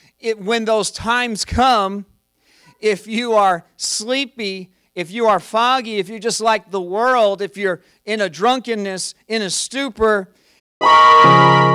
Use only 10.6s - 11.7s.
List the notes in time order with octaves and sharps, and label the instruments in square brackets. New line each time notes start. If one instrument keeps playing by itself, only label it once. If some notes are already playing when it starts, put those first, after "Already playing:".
[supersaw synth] A#4 B5 [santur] D#5 A#5 C#6
[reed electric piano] C#3 F3 G#4